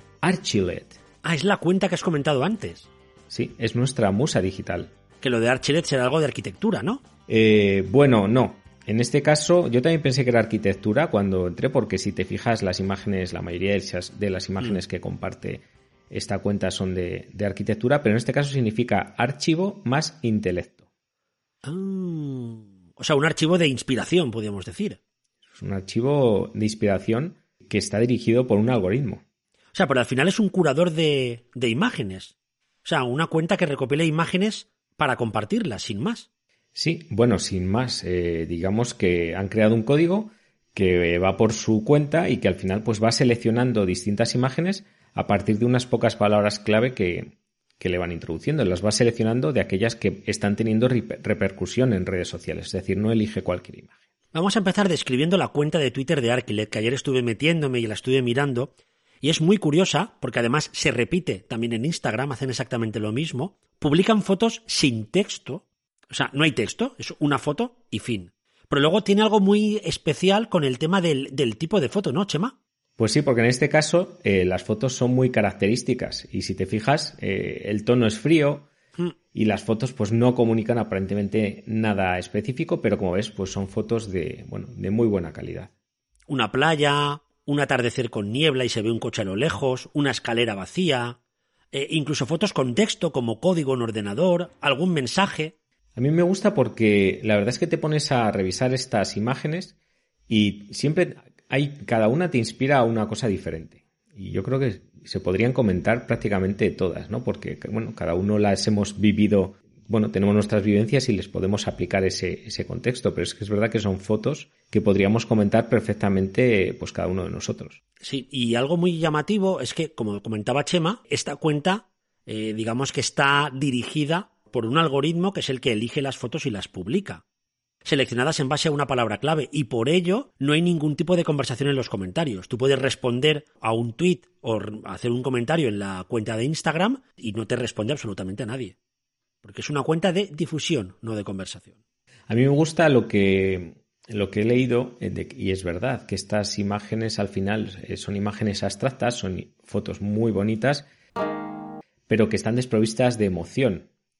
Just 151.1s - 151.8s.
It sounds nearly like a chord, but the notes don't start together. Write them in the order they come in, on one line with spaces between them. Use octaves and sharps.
A#3 G#3 D#3